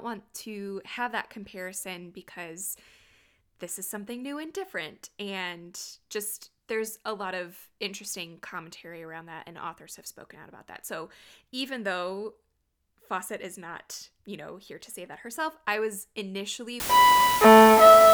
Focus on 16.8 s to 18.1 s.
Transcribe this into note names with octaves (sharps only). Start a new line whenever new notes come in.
B5
A3
E5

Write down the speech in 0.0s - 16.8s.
want to have that comparison because this is something new and different. And just there's a lot of interesting commentary around that, and authors have spoken out about that. So even though Fauset is not, you know, here to say that herself, I was initially